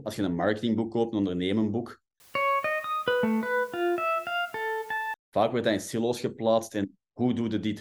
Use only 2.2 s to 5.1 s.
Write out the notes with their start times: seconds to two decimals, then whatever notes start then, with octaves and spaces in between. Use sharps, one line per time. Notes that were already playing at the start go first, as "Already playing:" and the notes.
2.35 C#5
2.64 D#5
2.84 D#6
3.08 B4
3.23 A3
3.43 B4
3.74 F4
3.98 E5
4.27 F5
4.54 A4
4.90 A5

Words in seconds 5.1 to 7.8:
vaak wordt dat in silo's geplaatst en hoe doe je dit?